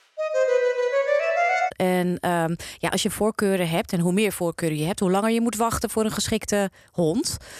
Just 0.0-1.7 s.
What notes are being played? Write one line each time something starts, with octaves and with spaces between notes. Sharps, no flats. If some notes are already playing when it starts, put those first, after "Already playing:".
D#5
C5
B4
B4
B4
C#5
D5
E5
F5
F#5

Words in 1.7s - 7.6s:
En ehm, ja, als je voorkeuren hebt en hoe meer voorkeuren je hebt, hoe langer je moet wachten voor een geschikte hond.